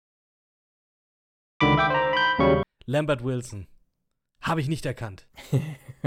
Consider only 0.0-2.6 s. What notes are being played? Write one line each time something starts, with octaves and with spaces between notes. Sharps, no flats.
C#2 D3 D#3 B5 D6
E5 G5 D6
C5 A#5
B5 G6
D#2 C#3 F#3 G3 C#6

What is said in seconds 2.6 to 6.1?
Lambert Wilson. Habe ich nicht erkannt.